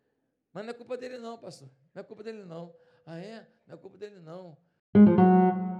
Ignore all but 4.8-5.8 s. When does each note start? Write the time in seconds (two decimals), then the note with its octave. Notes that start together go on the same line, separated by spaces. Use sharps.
4.95 G#3
5.06 F3
5.18 F#3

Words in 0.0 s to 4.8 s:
Mas não é culpa dele, não, pastor. Não é culpa dele, não. Ah, é? Não é culpa dele, não.